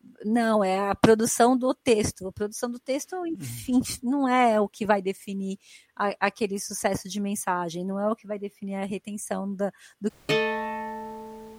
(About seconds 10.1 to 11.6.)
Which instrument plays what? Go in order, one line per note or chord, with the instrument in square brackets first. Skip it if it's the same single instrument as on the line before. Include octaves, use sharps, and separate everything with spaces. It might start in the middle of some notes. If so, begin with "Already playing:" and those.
[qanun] A3 A4 D#5